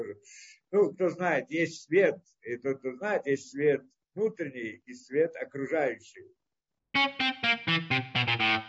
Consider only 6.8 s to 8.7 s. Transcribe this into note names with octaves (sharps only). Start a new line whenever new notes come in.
C#4
C4
A#3
E3
C3
B2
A#2
A2